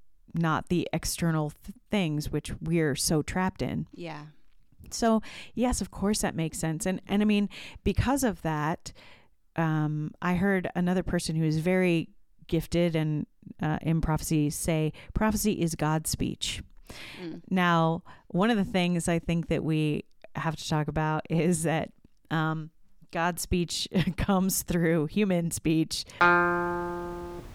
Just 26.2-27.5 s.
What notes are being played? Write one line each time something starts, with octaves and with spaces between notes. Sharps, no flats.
F3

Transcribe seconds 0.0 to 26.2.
not the external th- things which we're so trapped in Yeah. so yes, of course that makes sense. And and I mean, because of that, um, I heard another person who is very gifted and uh, in prophecy say prophecy is God's speech. Mm. Now, one of the things I think that we have to talk about is that um, God's speech comes through human speech,